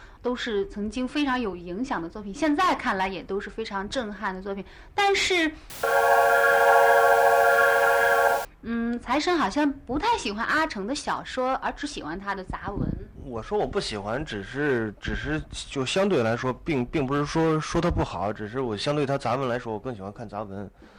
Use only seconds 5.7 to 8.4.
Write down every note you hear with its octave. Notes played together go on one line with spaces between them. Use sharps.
A#4 C#5 F5 G5 G#5